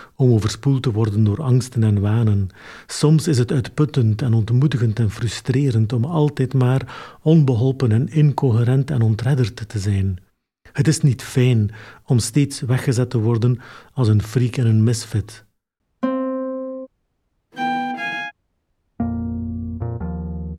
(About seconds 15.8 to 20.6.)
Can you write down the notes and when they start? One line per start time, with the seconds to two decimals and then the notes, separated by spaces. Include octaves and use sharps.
16.03 C4
17.54 B3 G5
17.97 F5 G#5
19.00 G#1 F2 A#2 A#3
19.80 F2 A#2
20.00 D#2 F3